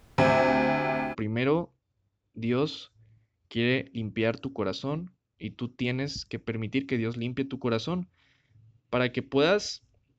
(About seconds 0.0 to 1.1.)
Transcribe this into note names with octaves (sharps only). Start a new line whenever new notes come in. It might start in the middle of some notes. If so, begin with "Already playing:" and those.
D2 C3